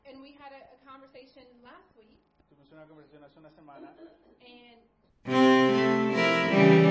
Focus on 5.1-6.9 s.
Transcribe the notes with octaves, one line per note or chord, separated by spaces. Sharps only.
C3 C4
A3
F3 E4 A#4
C#3 E3 G3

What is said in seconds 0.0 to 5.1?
And we had a, a conversation last week, Tuvimos una conversación hace una semana and